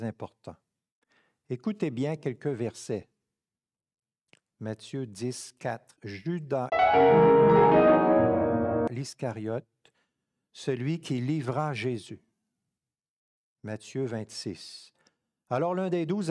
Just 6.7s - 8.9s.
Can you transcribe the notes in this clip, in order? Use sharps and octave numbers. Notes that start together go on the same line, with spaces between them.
E5
F#5
G#5
C#3 A#4 A#5
E3 G#3
C#3
E3 G#3
A#5
F#3 G#4 G#5
B3 D#4 E4 D#5
F#3 C#5
B3 E4
A#2
A#3 D#4
A#2
A#3 D#4